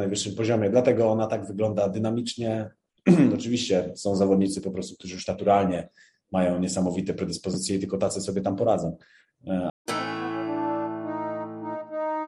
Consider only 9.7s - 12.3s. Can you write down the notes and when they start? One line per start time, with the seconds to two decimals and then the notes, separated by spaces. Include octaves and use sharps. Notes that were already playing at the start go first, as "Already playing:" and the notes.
9.88 A2 E3 A3 D#4
9.96 C4
10.03 C#4
10.17 B3
10.32 C#4
10.46 D4
11.03 D#4
11.61 D#4
11.89 D#4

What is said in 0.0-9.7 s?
najwyższym poziomie, dlatego ona tak wygląda dynamicznie. Oczywiście są zawodnicy po prostu, którzy już naturalnie mają niesamowite predyspozycje i tylko tacy sobie tam poradzą. E,